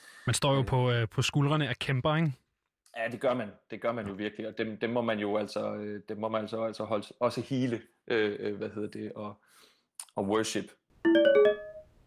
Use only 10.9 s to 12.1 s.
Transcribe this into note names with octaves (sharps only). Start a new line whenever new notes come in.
E4
D5
C#5
G#4
D#5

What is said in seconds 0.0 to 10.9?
Man står jo på, øh, på skuldrene af kæmper, ikke? Ja, det gør man. Det gør man jo virkelig, og dem, dem må man jo altså, øh, dem må man altså, altså holde, også hele, øh, øh, hvad hedder det, og, og worship